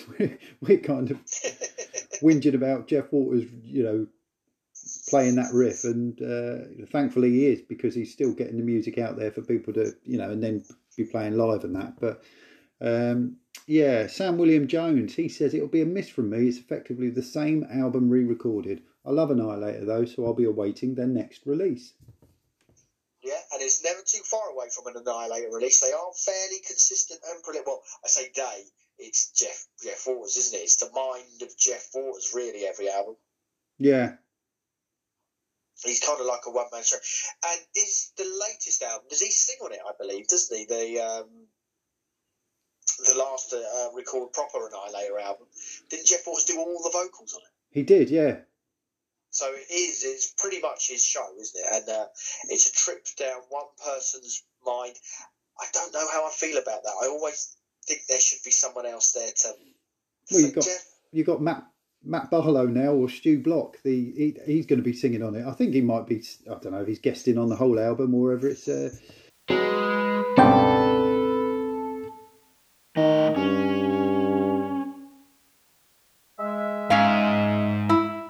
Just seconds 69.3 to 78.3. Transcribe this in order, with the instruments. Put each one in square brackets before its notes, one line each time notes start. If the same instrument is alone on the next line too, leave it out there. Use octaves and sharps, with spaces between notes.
[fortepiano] F#3 [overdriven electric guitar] G#3 [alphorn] B4
[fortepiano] C#2 G2 B2 [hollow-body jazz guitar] C4 D5 G5 [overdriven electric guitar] A4
[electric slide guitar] A2 D#5 [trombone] D#3
[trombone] G2 [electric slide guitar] C#4
[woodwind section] G#3 E5
[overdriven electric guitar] G#2 [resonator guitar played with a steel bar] C#4 F5
[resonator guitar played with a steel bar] E4